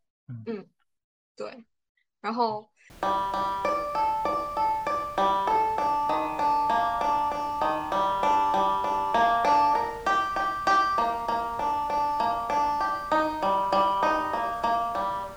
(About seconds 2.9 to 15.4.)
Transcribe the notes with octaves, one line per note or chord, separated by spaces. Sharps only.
G3
G3
D5
A4
D5
A4
D5
G3
A4
D4
D#3
D4
A#3
D4
D4
D#3
G3
D4
G3
D4
A#3
D4
A#4
G4
G4
G4
A#3
A#3
D4
D4
A#3
D4
G4
D#4
G3
G3
D#4
A#3
A#3
G3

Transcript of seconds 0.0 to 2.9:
嗯嗯，对。然后